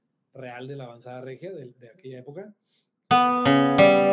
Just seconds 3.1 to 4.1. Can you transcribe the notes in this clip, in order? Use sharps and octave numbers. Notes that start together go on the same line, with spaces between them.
B3
C#3
G3